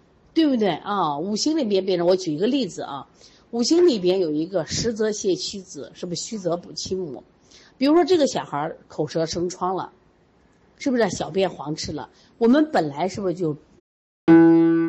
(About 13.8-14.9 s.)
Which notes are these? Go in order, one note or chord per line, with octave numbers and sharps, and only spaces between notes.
E3